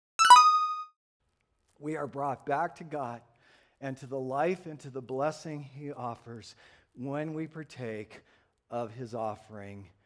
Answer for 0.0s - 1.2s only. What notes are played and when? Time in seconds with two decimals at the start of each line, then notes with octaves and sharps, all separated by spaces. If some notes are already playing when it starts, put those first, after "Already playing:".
0.19 E6
0.25 F#6
0.30 B5
0.36 D#6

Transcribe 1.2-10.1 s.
we are brought back to God and to the life and to the blessing He offers when we partake of His offering,